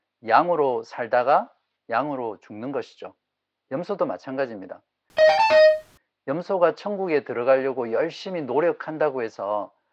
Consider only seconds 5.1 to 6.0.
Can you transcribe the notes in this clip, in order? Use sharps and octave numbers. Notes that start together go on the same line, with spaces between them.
D#5
G5
A5
D#5